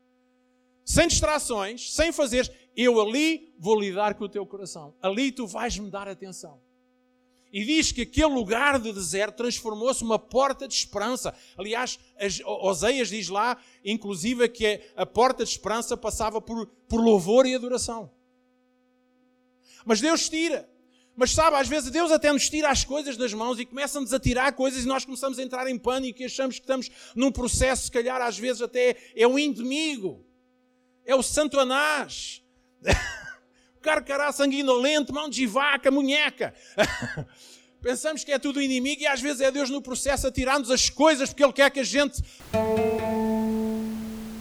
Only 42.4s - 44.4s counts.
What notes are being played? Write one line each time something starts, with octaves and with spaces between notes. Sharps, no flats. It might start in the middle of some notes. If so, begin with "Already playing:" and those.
A3
A#3
A3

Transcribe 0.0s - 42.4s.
sem distrações, sem fazeres, eu ali vou lidar com o teu coração. Ali tu vais-me dar atenção. E diz que aquele lugar de deserto transformou-se uma porta de esperança. Aliás, Oseias diz lá, inclusive, que a porta de esperança passava por, por louvor e adoração. Mas Deus tira. Mas sabe, às vezes Deus até nos tira as coisas das mãos e começa-nos a tirar coisas e nós começamos a entrar em pânico e achamos que estamos num processo, se calhar às vezes até é o inimigo, é o santo anás, o carcará sanguinolento, mão de vaca, munheca. Pensamos que é tudo inimigo e às vezes é Deus no processo a tirar-nos as coisas porque Ele quer que a gente